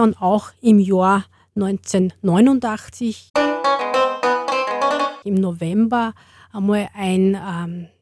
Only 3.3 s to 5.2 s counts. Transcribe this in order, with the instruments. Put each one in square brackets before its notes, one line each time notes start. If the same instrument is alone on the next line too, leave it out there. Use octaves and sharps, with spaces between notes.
[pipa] E3 D4
C#4
G#3 B3
C4
E3 B3
C#4
C4
G#3 B3
C#4
D4
C#4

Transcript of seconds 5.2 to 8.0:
im November einmal ein ähm,